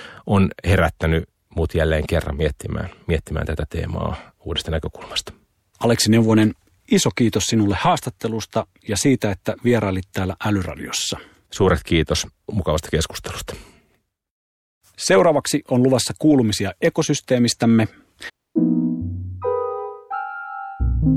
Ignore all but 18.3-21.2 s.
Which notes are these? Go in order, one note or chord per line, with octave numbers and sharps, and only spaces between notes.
F3 A#3 B3 D#4 E4
F#2
G#4 A#4 B4 G5 B5 D#6
G5 G#5 E6 F6
B1 F#2 A#2
D#3 C4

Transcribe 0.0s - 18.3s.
on herättänyt muut jälleen kerran miettimään, miettimään tätä teemaa uudesta näkökulmasta. Aleksi Neuvonen, iso kiitos sinulle haastattelusta ja siitä, että vierailit täällä Älyradiossa. Suuret kiitos mukavasta keskustelusta. Seuraavaksi on luvassa kuulumisia ekosysteemistämme.